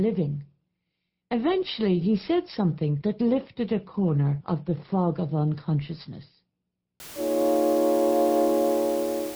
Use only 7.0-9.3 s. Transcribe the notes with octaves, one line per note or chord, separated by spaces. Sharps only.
A#3 D#4 F4 G#4 C#5